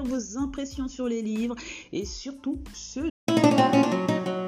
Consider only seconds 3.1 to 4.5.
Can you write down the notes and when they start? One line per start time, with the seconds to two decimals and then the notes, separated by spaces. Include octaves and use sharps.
3.28 E4
3.37 D#4
3.44 D4
3.51 C#4
3.58 F#3 C4
3.73 A#2 C#4
3.83 D4
3.92 F#3
4.08 F#3 D#4
4.26 F#3